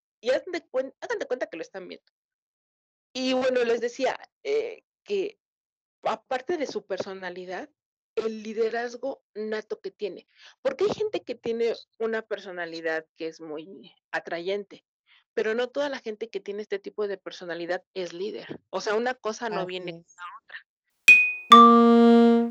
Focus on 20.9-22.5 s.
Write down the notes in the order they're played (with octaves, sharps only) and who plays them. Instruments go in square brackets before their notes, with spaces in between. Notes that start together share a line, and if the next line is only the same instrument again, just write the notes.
[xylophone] D#7
[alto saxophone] A#3 [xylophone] D6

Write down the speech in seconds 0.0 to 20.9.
y hagan de, cuenta, hagan de cuenta que lo están viendo. Y bueno, les decía eh, que aparte de su personalidad, el liderazgo nato que tiene, porque hay gente que tiene una personalidad que es muy atrayente, pero no toda la gente que tiene este tipo de personalidad es líder. O sea, una cosa no Así viene con la otra.